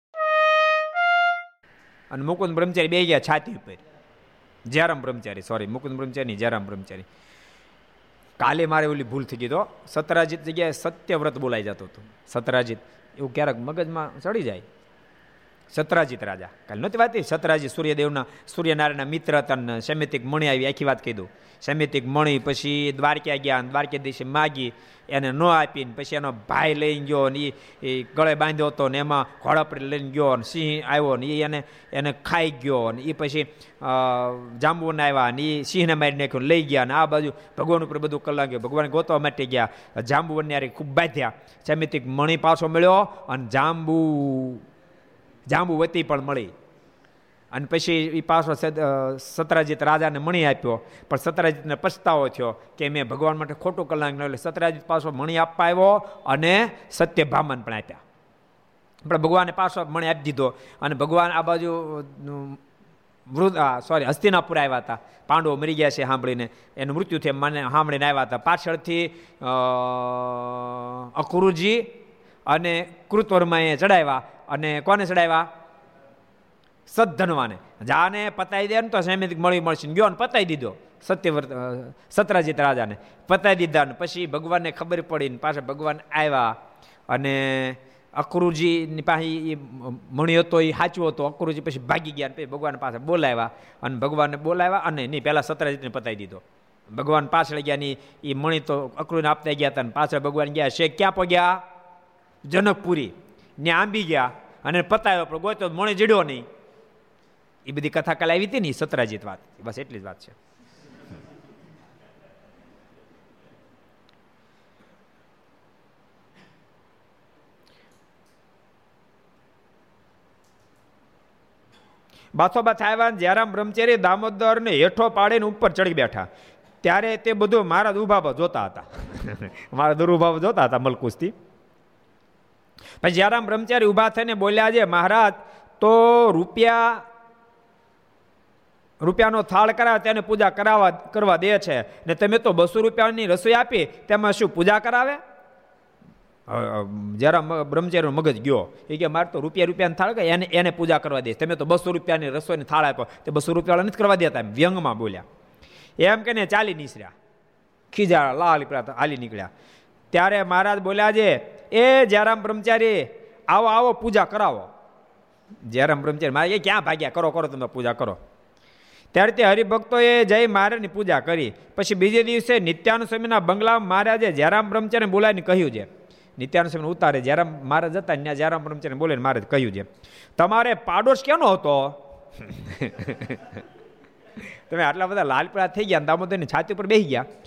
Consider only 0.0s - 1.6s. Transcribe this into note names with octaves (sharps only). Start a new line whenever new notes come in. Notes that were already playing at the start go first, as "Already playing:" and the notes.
D#5
F5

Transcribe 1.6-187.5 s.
અને મુકુંદ બ્રહ્મચારી બે ગયા છાતી ઉપર. જયરામ બ્રહ્મચારી સોરી મુકુંદ બ્રહ્મચારી, જયરામ બ્રહ્મચારી. કાલે મારે ઓલી ભૂલ થઈ ગઈ તો સતરાજીત જગ્યાએ સત્યવ્રત બોલાઈ જતો હતો. સતરાજીત એવું ક્યારેક મગજમાં ચડી જાય. સતરાજીત રાજા. કાલે નહોતી વાત સતરાજી સૂર્યદેવના, સૂર્યનારાયણના મિત્ર હતા સેમિતિક મણી આવી, આખી વાત દઉં. સેમિતિક મણી પછી દ્વારકા ગયા દ્વારકાધીશે માગી, એને ન આપીને પછી એનો ભાઈ લઈને ગયો ને એ ગળે બાંધ્યો હતો ને એમાં ઘોડાપડી લઈને ગયો ને સિંહ આવ્યો ને એ એને એને ખાઈ ગયો ને એ પછી જાંબુને આવ્યા ને એ સિંહને મારી નાખ્યો લઈ ગયા ને આ બાજુ ભગવાન ઉપર બધું કલાક ગયો. ભગવાન ગોતવા માટે ગયા. જાંબુ યારે ખૂબ બાંધ્યા. સેમિતિક મણી પાછો મળ્યો અને જાંબુ જાંબુવતી પણ મળી. અને પછી એ પાછો સતરાજીત રાજાને મણી આપ્યો. પણ સતરાજીતને પછતાવો થયો કે મેં ભગવાન માટે ખોટું કલાક એટલે સતરાજીત પાછો મણી આપવા આવ્યો અને બ્રાહ્મણ પણ આપ્યા. પણ ભગવાને પાછો મણી આપી દીધો. અને ભગવાન આ બાજુ વૃદ્ધ સોરી, હસ્તિનાપુર આવ્યા હતા. પાંડવો મરી ગયા છે સાંભળીને. એનું મૃત્યુ થયું મને સાંભળીને આવ્યા હતા. પાછળથી અકુરુજી અને કૃતવર્માએ ચડાવ્યા. અને કોને ચડાવ્યા? સદ્ધનવાને. જાને પતાવી દે ને તો સેમિત મળી મળશે ગયો ને પતાવી દીધો. સત્યવ્રત સત્રાજીત રાજાને. પતાવી દીધા ને પછી ભગવાનને ખબર પડી ને પાછા ભગવાન આવ્યા. અને અક્રુજીની પાસે એ મણી હતો, એ સાચવો હતો. અક્રુજી પછી ભાગી ગયા પછી ભગવાન પાસે બોલાવ્યા. અને ભગવાનને બોલાવ્યા અને નહીં, પહેલાં સત્રાજીતને પતાવી દીધો. ભગવાન પાછળ ગયા ની એ મણી તો અક્રુને આપતા ગયા હતા પાછળ ભગવાન ગયા, શેખ ક્યાં પગ્યા? જનકપુરી ને આંબી ગયા અને પતાવ્યો, પણ ગોતો મોણે જડ્યો નહીં. એ બધી કથા કાલે આવી હતી ને સતરાજીત વાત. બસ એટલી જ વાત છે. બાથોબા આવ્યા જયરામ બ્રહ્મચારી દામોદર ને હેઠો પાડીને ઉપર ચડી બેઠા. ત્યારે તે બધું મારા ઊભા જોતા હતા. મારા દુરુભાવ જોતા હતા મલકુસ્તી પછી જયરામ બ્રહ્મચારી ઊભા થઈને બોલ્યા છે, મહારાજ, તો રૂપિયા રૂપિયાનો થાળ કરાવે તેને પૂજા કરાવવા કરવા દે છે. ને તમે તો બસો રૂપિયાની રસોઈ આપી, તેમાં શું પૂજા કરાવે? જરા બ્રહ્મચારીનો મગજ ગયો. એ કે, મારે તો રૂપિયા રૂપિયાની થાળ કે એને એને પૂજા કરવા દે. તમે તો બસો રૂપિયાની રસોઈની થાળ આપ્યો. તે બસો રૂપિયા નથી કરવા દેતા. એમ વ્યંગમાં બોલ્યા. એમ કે ને ચાલી નીસર્યા. ખીજા લાલ હાલી નીકળ્યા. ત્યારે મહારાજ બોલ્યા છે એ જયરામ બ્રહ્મચારી, આવો આવો, પૂજા કરાવો. જયરામ બ્રહ્મચારી, મારે ક્યાં ભાગ્યા? કરો કરો, તમે પૂજા કરો. ત્યારે તે હરિભક્તોએ જય મહારાજની પૂજા કરી. પછી બીજે દિવસે નિત્યાનંદ સ્વામીના બંગલામાં મહારાજે જયરામ બ્રહ્મચારીને બોલાવીને કહ્યું છે. નિત્યાનંદ સ્વામી ઉતારે, જયરામ મહારાજ હતા, ત્યાં જયરામ બ્રહ્મચારી બોલીને મહારાજ કહ્યું છે. તમારે પાડોશ કેનો હતો? તમે આટલા બધા લાલપીળા થઈ ગયા દામોદરની છાતી ઉપર બેસી ગયા.